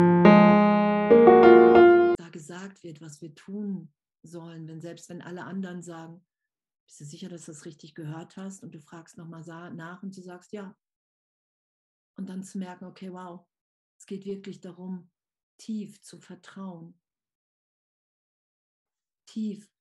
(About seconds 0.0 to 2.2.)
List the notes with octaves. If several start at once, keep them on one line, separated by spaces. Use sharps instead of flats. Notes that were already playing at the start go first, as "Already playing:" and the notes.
Already playing: F3
G#3
A#3
F#4
F4
F4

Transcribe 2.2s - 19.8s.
da gesagt wird, was wir tun sollen, wenn selbst wenn alle anderen sagen, bist du sicher, dass du das richtig gehört hast? Und du fragst nochmal nach und du sagst ja. Und dann zu merken, okay, wow, es geht wirklich darum, tief zu vertrauen. Tief